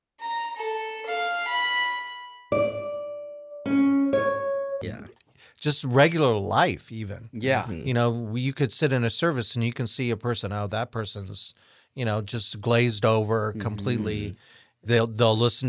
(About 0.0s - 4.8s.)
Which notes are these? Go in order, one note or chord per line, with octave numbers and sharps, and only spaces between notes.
A#5
A4
F5
B5
D5
C#4
C#5